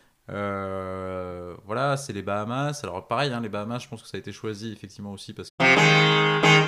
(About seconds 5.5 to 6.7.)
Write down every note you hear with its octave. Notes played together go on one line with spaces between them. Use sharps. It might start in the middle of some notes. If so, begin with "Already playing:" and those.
C3 F3
D#3 G#3
D#3 G#3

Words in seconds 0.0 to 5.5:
Euh, voilà, c'est les Bahamas. Alors pareil, hein, les Bahamas, je pense que ça a été choisi effectivement aussi parce